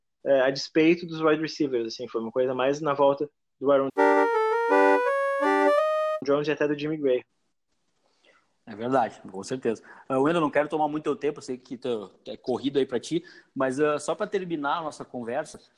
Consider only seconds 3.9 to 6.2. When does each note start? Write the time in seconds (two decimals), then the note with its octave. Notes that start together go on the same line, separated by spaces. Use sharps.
3.98 D4 G4 A#4
4.16 A#4
4.34 A4
4.52 A#4
4.70 D4 G4 B4
5.06 C#5
5.41 D4 G4 D5
5.66 D5
5.77 D#5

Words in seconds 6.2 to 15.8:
Jones e até do Jimmy Gray. É verdade, com certeza. Eu ainda não quero tomar muito teu tempo, sei que é corrido aí para ti, mas uh, só para terminar a nossa conversa,